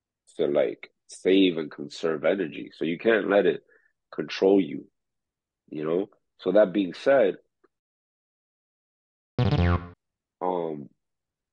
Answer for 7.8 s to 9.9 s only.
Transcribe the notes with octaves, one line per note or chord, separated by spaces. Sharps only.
B2
G2
D3
F2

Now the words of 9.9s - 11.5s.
um,